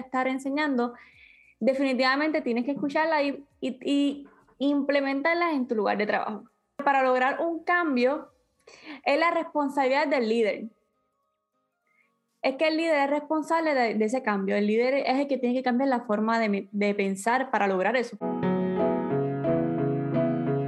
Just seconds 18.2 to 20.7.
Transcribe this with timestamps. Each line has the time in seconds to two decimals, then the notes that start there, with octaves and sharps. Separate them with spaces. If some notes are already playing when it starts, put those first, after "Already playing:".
Already playing: F#3 B3 E4 G#4
18.43 F#3
18.76 B3 E4 G#4
19.10 C#3
19.44 E3 B3 E4
19.78 C#3
20.12 E3 B3 E4
20.46 C#3